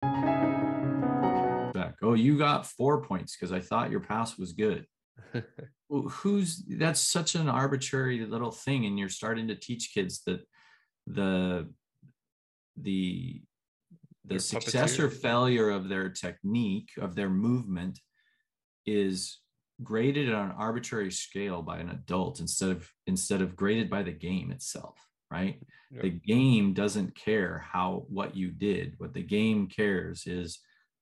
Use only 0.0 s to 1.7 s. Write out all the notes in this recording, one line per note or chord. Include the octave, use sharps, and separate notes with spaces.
C#3 G#5
A#5
D#4 E5 G#5
D#4
D#4
C#3
B3
F#3 F#5 A#5
B2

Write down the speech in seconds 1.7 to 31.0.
back. Oh, you got four points because I thought your pass was good. well, who's that's such an arbitrary little thing, and you're starting to teach kids that the the the success or failure of their technique of their movement is graded on an arbitrary scale by an adult instead of instead of graded by the game itself right? Yep. the game doesn't care how what you did. What the game cares is